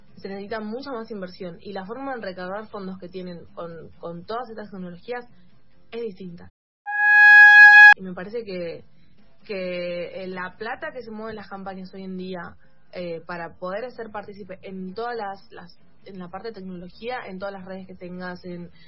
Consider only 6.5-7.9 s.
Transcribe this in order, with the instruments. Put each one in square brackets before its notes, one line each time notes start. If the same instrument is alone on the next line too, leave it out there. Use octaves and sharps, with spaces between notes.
[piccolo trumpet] G#5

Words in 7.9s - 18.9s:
Y me parece que, que la plata que se mueve en las campañas hoy en día eh, para poder ser partícipe en todas las, las en la parte de tecnología, en todas las redes que tengas, en,